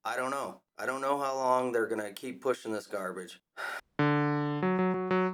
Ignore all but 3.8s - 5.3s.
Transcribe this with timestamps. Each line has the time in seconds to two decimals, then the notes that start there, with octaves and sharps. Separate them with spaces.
3.99 D3
4.62 F#3
4.79 F#3
4.94 F#3
5.11 F#3